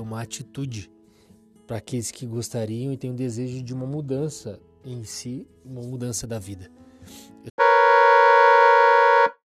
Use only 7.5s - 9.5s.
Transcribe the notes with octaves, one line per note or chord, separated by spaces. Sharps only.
A#4 B4 C#5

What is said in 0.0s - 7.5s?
uma atitude para aqueles que gostariam e têm um desejo de uma mudança em si, uma mudança da vida. Eu